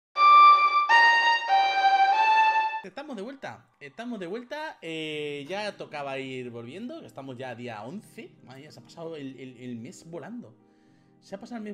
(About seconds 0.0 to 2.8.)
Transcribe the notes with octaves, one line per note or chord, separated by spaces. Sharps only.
D6
A#5
G5
A5